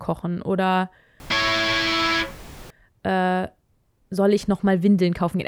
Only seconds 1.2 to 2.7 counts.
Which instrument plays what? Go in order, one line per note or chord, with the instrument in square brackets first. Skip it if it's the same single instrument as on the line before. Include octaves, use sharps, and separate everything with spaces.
[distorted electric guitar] E4 C#5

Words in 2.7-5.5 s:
äh, soll ich noch mal Windeln kaufen gehen?